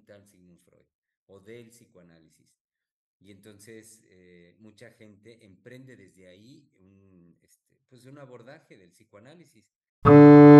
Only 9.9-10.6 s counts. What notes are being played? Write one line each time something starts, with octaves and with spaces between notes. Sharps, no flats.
D3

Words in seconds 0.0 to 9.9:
tal Sigmund Freud o del psicoanálisis. Y entonces eh, mucha gente emprende desde ahí un, este, pues un abordaje del psicoanálisis,